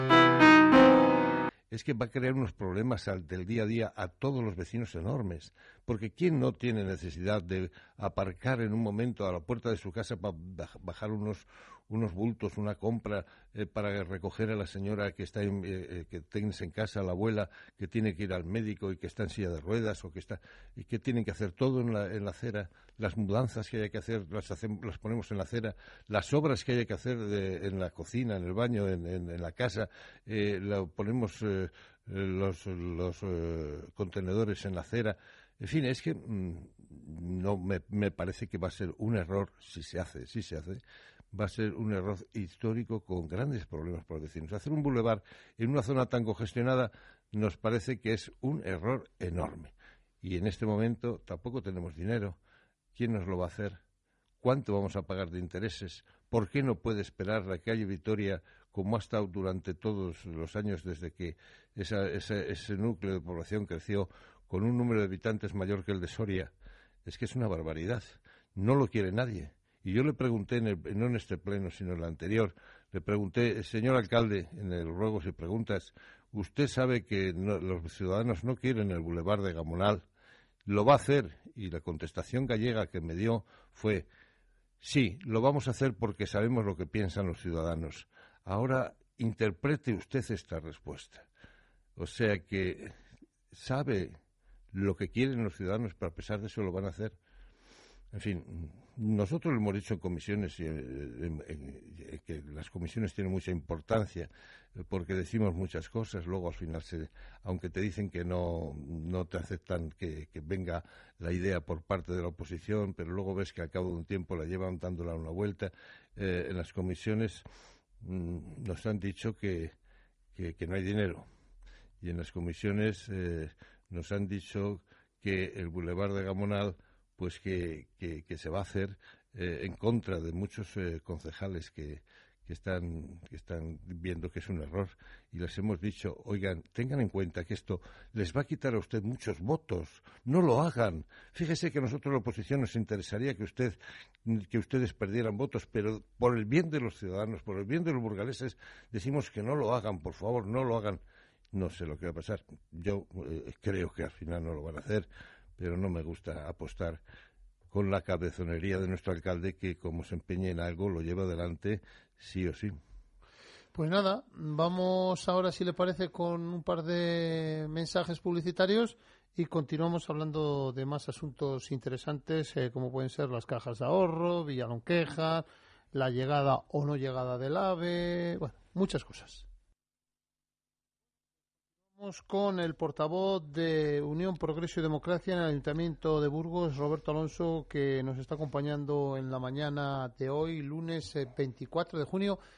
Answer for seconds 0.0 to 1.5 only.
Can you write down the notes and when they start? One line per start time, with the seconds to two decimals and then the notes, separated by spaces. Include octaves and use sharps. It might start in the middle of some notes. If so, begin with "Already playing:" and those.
Already playing: C3
0.10 E3 B3 E4
0.40 F#2 D#4
0.72 E3 B3 C4 D#4